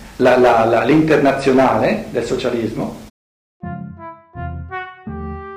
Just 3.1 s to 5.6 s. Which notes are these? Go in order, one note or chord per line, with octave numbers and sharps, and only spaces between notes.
F#2 C#3 F3 G#3 F4
E4
F#1 E2 C3 F4
F#4
D#2 D3 F3 A3 G4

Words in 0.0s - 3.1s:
la, la, la, l'internazionale del socialismo,